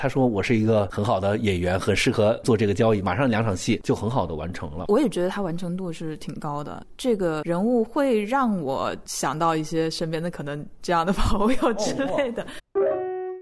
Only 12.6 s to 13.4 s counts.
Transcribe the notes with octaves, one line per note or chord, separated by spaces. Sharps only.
G4
C#5
D#5
F#4